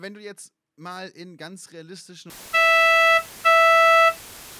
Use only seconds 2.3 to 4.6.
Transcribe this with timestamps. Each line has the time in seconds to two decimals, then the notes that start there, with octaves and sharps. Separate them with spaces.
2.54 E5
3.45 E5